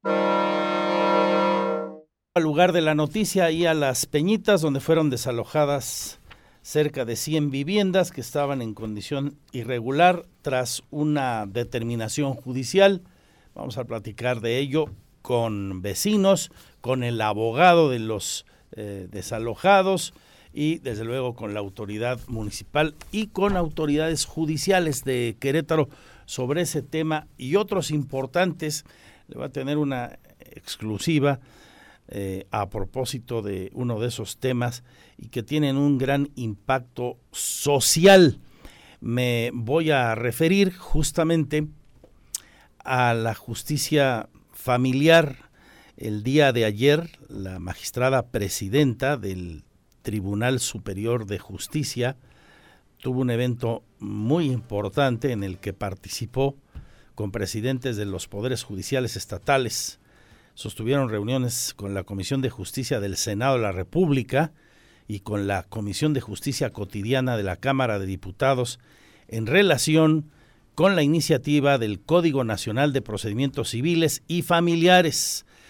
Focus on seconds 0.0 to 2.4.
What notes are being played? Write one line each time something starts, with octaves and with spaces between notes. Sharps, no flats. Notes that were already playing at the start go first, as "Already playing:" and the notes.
D#3 F3 G3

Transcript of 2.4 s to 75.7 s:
al lugar de la noticia y a las Peñitas, donde fueron desalojadas cerca de 100 viviendas que estaban en condición irregular tras una determinación judicial. Vamos a platicar de ello con vecinos, con el abogado de los eh, desalojados y desde luego con la autoridad municipal y con autoridades judiciales de Querétaro sobre ese tema y otros importantes. Le va a tener una exclusiva eh, a propósito de uno de esos temas y que tienen un gran impacto social. Me voy a referir justamente a la justicia familiar. El día de ayer, la magistrada presidenta del Tribunal Superior de Justicia tuvo un evento muy importante en el que participó con presidentes de los poderes judiciales estatales, sostuvieron reuniones con la Comisión de Justicia del Senado de la República y con la Comisión de Justicia Cotidiana de la Cámara de Diputados en relación con la iniciativa del Código Nacional de Procedimientos Civiles y Familiares.